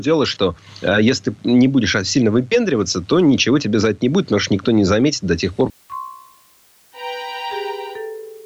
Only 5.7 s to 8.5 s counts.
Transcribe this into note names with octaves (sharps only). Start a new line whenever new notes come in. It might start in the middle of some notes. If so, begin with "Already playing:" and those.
C6 C#6
B4 G5 A#5
G4 G#4
A4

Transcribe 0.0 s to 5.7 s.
дело, что если ты не будешь сильно выпендриваться, то ничего ничего тебе за это не будет, потому что никто не заметит до тех пор,